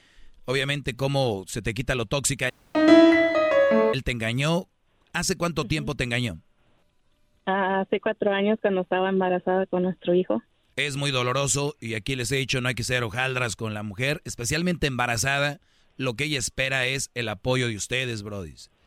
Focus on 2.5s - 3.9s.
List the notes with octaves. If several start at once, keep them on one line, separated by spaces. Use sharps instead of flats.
D#4
E4
B6
D#5
C#5
A3